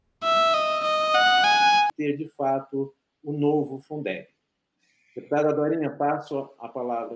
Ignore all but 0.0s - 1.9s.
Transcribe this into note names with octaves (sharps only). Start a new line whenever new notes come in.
E5
D#5
D#5
F#5
G#5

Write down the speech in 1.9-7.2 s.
ter, de fato, o novo Fundeb. Deputada Dorinha, passo a palavra